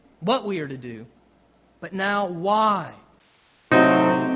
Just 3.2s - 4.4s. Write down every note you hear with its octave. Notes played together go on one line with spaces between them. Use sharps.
A2 C3 F#3 C4 D#4